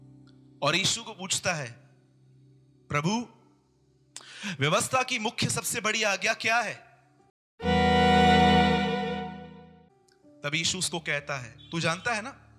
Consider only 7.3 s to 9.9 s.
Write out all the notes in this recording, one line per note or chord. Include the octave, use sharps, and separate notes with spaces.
E2 G3 A#4 B4 F#5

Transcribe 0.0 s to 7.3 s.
और यीशु को पूछता है, प्रभु, व्यवस्था की मुख्य सबसे बड़ी आज्ञा क्या है?